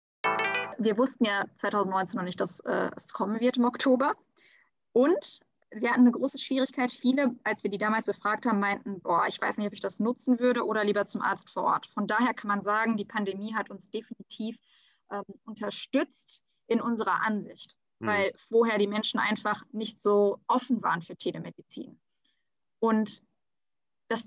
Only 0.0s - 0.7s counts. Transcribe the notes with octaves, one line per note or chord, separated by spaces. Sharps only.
A2 E3 G3 A4
A4
G4
B4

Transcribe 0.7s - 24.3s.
wir wussten ja 2019 noch nicht, dass äh, es kommen wird im Oktober. Und wir hatten eine große Schwierigkeit. Viele, als wir die damals befragt haben, meinten, boah, ich weiß nicht, ob ich das nutzen würde oder lieber zum Arzt vor Ort. Von daher kann man sagen, die Pandemie hat uns definitiv ähm, unterstützt in unserer Ansicht, mhm. weil vorher die Menschen einfach nicht so offen waren für Telemedizin. Und Das